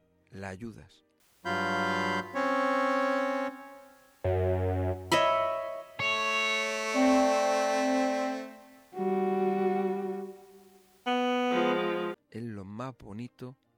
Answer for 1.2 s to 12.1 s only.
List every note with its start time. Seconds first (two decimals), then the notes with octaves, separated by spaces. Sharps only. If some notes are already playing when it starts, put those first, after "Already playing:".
1.45 G2 F#3 F4 F5 B5 G6
2.35 C4 C#4 C#5
4.24 F#2
5.12 C#5 D#5 E5 B5
6.00 A3 C#5
6.94 C4 D5 G5
8.96 G3 F#4
11.07 B3
11.51 F3 G#3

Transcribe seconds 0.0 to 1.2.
la ayudas.